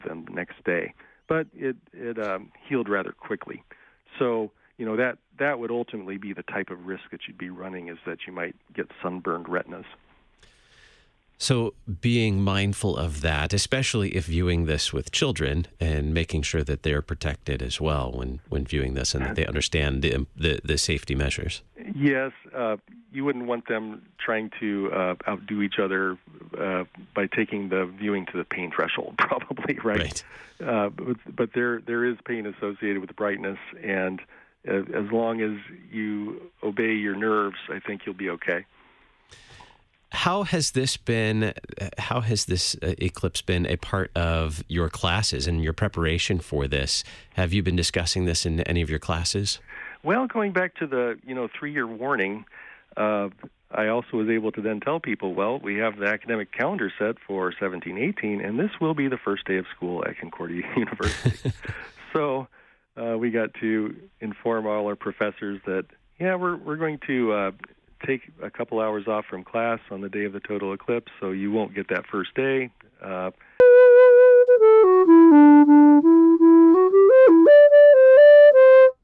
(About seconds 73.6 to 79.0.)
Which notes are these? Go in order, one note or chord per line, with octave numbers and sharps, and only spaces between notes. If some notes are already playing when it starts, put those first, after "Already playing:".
Already playing: B4
B4
A4
F#4
E4
D4
D4
E4
E4
F#4
G4
C5
E4
D5
D5
C5
D5
C5